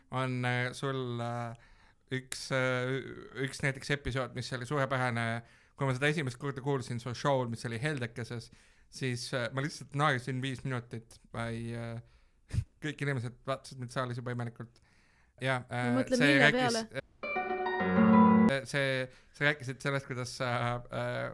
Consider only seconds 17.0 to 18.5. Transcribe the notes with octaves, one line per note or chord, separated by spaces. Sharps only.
D5
F#4
F#4
A#5
F#2
A2
B4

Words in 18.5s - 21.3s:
see, sa rääkisid sellest, kuidas sa äh,